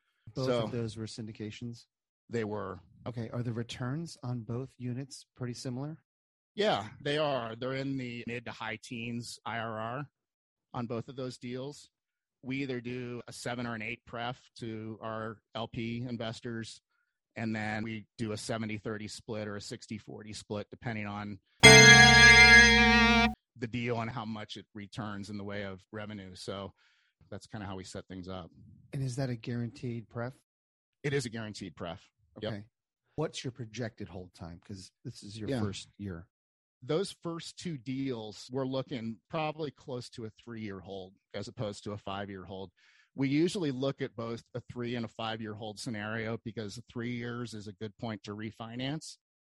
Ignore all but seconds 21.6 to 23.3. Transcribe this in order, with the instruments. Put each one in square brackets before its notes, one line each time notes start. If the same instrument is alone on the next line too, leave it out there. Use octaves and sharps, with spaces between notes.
[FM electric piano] C2 A3 F#5 [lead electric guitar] A#3 [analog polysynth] G#6 C7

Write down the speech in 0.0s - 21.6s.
Both so, of those were syndications? They were. Okay. Are the returns on both units pretty similar? Yeah, they are. They're in the mid to high teens IRR on both of those deals we either do a seven or an eight pref to our LP investors, and then we do a 70 30 split or a 60 40 split, depending on